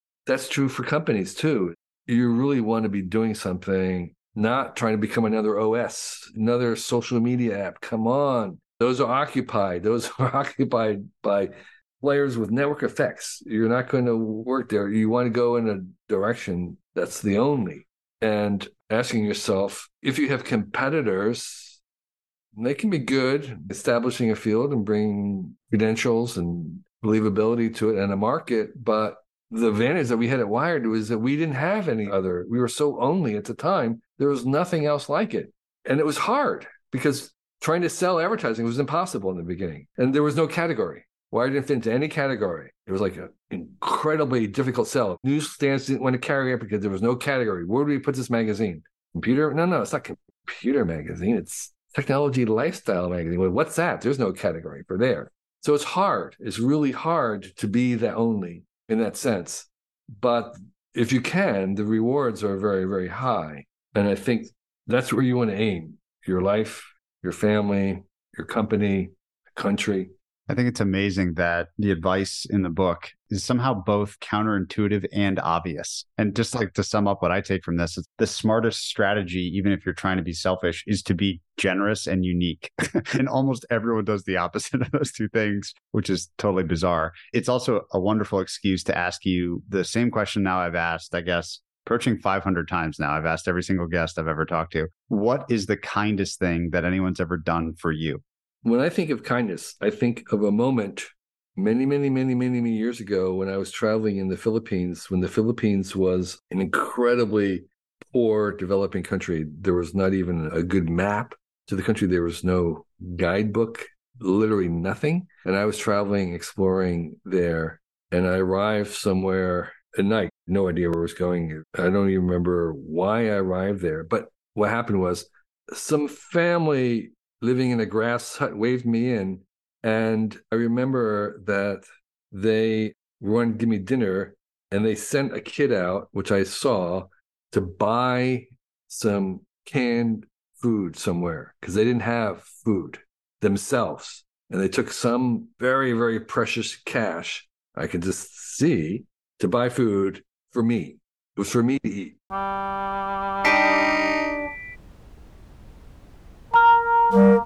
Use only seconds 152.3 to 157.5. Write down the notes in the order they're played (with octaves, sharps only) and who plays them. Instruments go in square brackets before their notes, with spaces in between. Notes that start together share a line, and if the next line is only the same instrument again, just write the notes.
[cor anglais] G3
[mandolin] D4 G4 D#6 [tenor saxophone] D#4 [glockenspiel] B6 D7
[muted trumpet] A#4 [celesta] A#5 F6
[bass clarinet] G3 [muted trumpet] A#3 [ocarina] A#4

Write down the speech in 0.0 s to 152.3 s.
that's true for companies too. You really want to be doing something not trying to become another OS, another social media app. Come on. Those are occupied. Those are occupied by players with network effects. You're not going to work there. You want to go in a direction that's the only. And asking yourself if you have competitors, they can be good establishing a field and bringing credentials and believability to it and a market, but the advantage that we had at Wired was that we didn't have any other. We were so only at the time. There was nothing else like it. And it was hard because trying to sell advertising was impossible in the beginning. And there was no category. Wired didn't fit into any category. It was like an incredibly difficult sell. Newsstands didn't want to carry it because there was no category. Where do we put this magazine? Computer? No, no, it's not computer magazine. It's technology lifestyle magazine. What's that? There's no category for there. So it's hard. It's really hard to be the only in that sense. But if you can, the rewards are very, very high. And I think that's where you want to aim your life, your family, your company, country. I think it's amazing that the advice in the book is somehow both counterintuitive and obvious. And just like to sum up what I take from this, is the smartest strategy, even if you're trying to be selfish, is to be generous and unique. and almost everyone does the opposite of those two things, which is totally bizarre. It's also a wonderful excuse to ask you the same question now I've asked, I guess, approaching 500 times now. I've asked every single guest I've ever talked to, what is the kindest thing that anyone's ever done for you? When I think of kindness, I think of a moment many, many, many, many, many years ago when I was traveling in the Philippines, when the Philippines was an incredibly poor developing country. There was not even a good map to the country. There was no guidebook, literally nothing. And I was traveling, exploring there. And I arrived somewhere at night, no idea where I was going. I don't even remember why I arrived there. But what happened was some family living in a grass hut waved me in. And I remember that they wanted to give me dinner and they sent a kid out, which I saw, to buy some canned food somewhere because they didn't have food themselves. And they took some very, very precious cash I could just see to buy food for me. It was for me to eat.